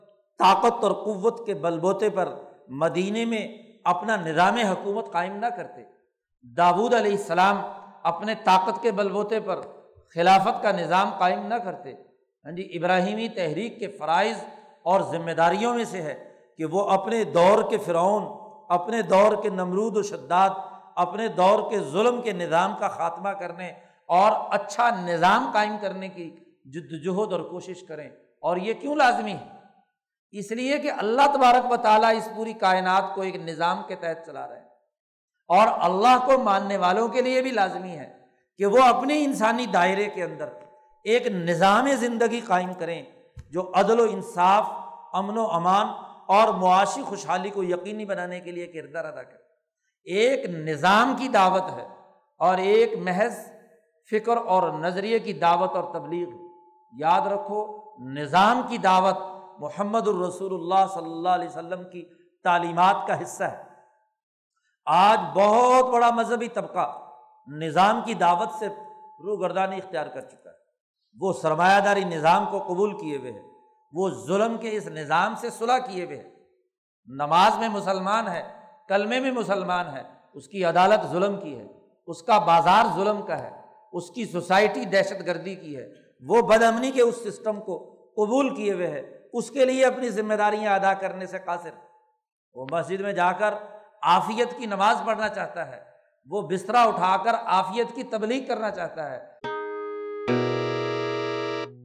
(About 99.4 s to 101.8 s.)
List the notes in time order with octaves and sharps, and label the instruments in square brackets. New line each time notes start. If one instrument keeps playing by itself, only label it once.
[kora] D#4 [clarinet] G#4
[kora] B2 [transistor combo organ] E4 A#4 D5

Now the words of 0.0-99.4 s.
طاقت اور قوت کے بل بوتے پر مدینے میں اپنا نظام حکومت قائم نہ کرتے۔ داود علیہ السلام اپنے طاقت کے بل بوتے پر خلافت کا نظام قائم نہ کرتے۔ ہاں جی ابراہیمی تحریک کے فرائض اور ذمہ داریوں میں سے ہے کہ وہ اپنے دور کے فرعون، اپنے دور کے نمرود و شداد اپنے دور کے ظلم کے نظام کا خاتمہ کرنے اور اچھا نظام قائم کرنے کی جد وجہد اور کوشش کریں۔ اور یہ کیوں لازمی ہے؟ اس لیے کہ اللہ تبارک و تعالیٰ اس پوری کائنات کو ایک نظام کے تحت چلا رہے ہیں۔ اور اللہ کو ماننے والوں کے لیے بھی لازمی ہے کہ وہ اپنے انسانی دائرے کے اندر ایک نظام زندگی قائم کریں جو عدل و انصاف، امن و امان اور معاشی خوشحالی کو یقینی بنانے کے لیے کردار ادا کرے۔ ایک نظام کی دعوت ہے اور ایک محض فکر اور نظریے کی دعوت اور تبلیغ یاد رکھو، نظام کی دعوت محمد الرسول اللہ صلی اللہ علیہ وسلم کی تعلیمات کا حصہ ہے۔ آج بہت بڑا مذہبی طبقہ نظام کی دعوت سے روگردانی اختیار کر چکا ہے۔ وہ سرمایہ داری نظام کو قبول کیے ہوئے ہے۔ وہ ظلم کے اس نظام سے صلاح کیے ہوئے ہیں نماز میں مسلمان ہے۔ کلمے میں مسلمان ہے، اس کی عدالت ظلم کی ہے، اس کا بازار ظلم کا ہے، اس کی سوسائٹی دہشت گردی کی ہے، وہ بد امنی کے اس سسٹم کو قبول کیے ہوئے ہے، اس کے لیے اپنی ذمہ داریاں ادا کرنے سے قاصر۔ وہ مسجد میں جا کر آفیت کی نماز پڑھنا چاہتا ہے، وہ بسترا اٹھا کر آفیت کی تبلیغ کرنا چاہتا ہے،